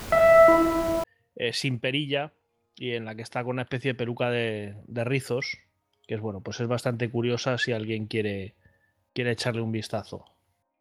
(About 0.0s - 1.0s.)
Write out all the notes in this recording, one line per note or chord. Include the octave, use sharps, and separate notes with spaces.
E5
E4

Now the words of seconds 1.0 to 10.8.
eh, sin perilla y en la que está con una especie de peluca de, de rizos, que es bueno, pues es bastante curiosa si alguien quiere, quiere echarle un vistazo.